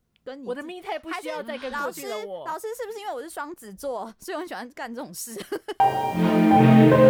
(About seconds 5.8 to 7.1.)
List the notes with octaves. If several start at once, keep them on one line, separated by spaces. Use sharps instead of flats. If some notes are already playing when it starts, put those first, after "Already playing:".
Already playing: G5 A#5
F3 A3 D#4
C3 D#3 A3 D#4 G5
C5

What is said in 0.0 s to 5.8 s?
跟你我的 me time 不需要再跟过去的我。老师，老师是不是因为我是双子座，所以我很喜欢干这种事？